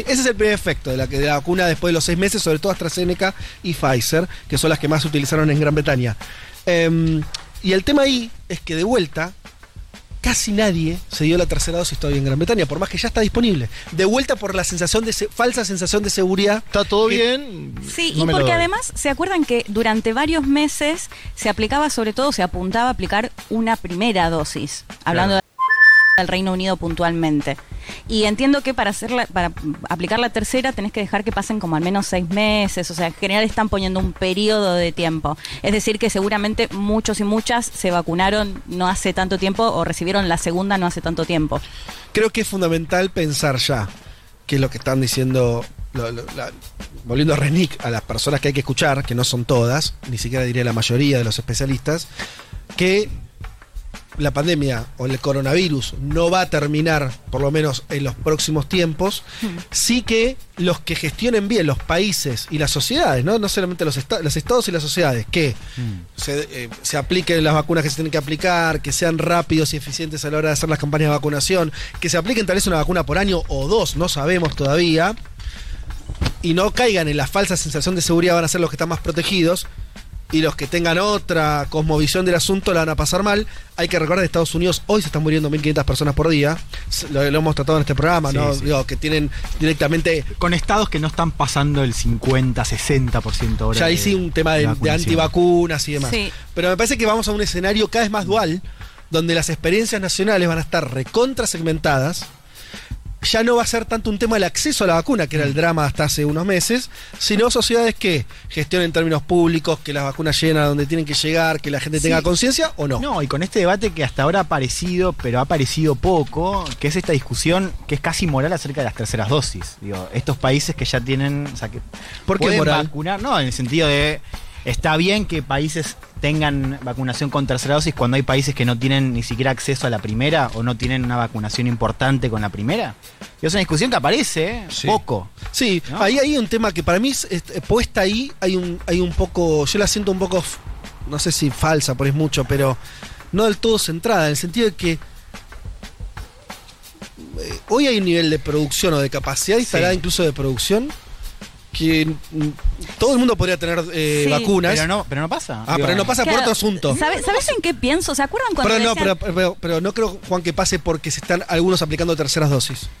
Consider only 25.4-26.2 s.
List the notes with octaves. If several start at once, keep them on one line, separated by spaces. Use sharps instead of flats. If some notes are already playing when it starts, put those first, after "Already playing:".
C6
A6
A6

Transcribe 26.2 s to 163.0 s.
del Reino Unido puntualmente. Y entiendo que para hacerla, para aplicar la tercera tenés que dejar que pasen como al menos seis meses, o sea, en general están poniendo un periodo de tiempo. Es decir, que seguramente muchos y muchas se vacunaron no hace tanto tiempo o recibieron la segunda no hace tanto tiempo. Creo que es fundamental pensar ya, que es lo que están diciendo, volviendo a Renick, a las personas que hay que escuchar, que no son todas, ni siquiera diría la mayoría de los especialistas, que la pandemia o el coronavirus no va a terminar, por lo menos en los próximos tiempos, sí que los que gestionen bien los países y las sociedades, no, no solamente los, esta- los estados y las sociedades, que se, eh, se apliquen las vacunas que se tienen que aplicar, que sean rápidos y eficientes a la hora de hacer las campañas de vacunación, que se apliquen tal vez una vacuna por año o dos, no sabemos todavía. y no caigan en la falsa sensación de seguridad van a ser los que están más protegidos y los que tengan otra cosmovisión del asunto la van a pasar mal. Hay que recordar que en Estados Unidos hoy se están muriendo 1.500 personas por día. Lo, lo hemos tratado en este programa, Sí, ¿no? sí. Digo, que tienen directamente... Con estados que no están pasando el 50, 60% ahora. Ya ahí sí un tema de, de antivacunas y demás. Sí. Pero me parece que vamos a un escenario cada vez más dual, donde las experiencias nacionales van a estar recontra segmentadas. Ya no va a ser tanto un tema del acceso a la vacuna, que era el drama hasta hace unos meses, sino sociedades que gestionen en términos públicos, que las vacunas lleguen a donde tienen que llegar, que la gente Sí. tenga conciencia o no. No, y con este debate que hasta ahora ha aparecido, pero ha aparecido poco, que es esta discusión que es casi moral acerca de las terceras dosis. Digo, estos países que ya tienen, o sea, que ¿Por qué pueden moral? vacunar, no, en el sentido de está bien que países tengan vacunación con tercera dosis cuando hay países que no tienen ni siquiera acceso a la primera o no tienen una vacunación importante con la primera. Y es una discusión que aparece ¿eh? Sí. poco. Sí, ¿No? ahí hay un tema que para mí, es- es- puesta ahí, hay un, hay un poco, yo la siento un poco, no sé si falsa, por es mucho, pero no del todo centrada, en el sentido de que eh, hoy hay un nivel de producción o de capacidad instalada Sí. incluso de producción que mm, todo el mundo podría tener eh, Sí. vacunas. Pero no, pero no pasa. Ah, Digo, pero no pasa por otro asunto. ¿sabe- ¿Sabes en qué pienso? ¿Se acuerdan cuando Pero no, decían- pero, pero- pero no creo, Juan, que pase porque se están algunos aplicando terceras dosis.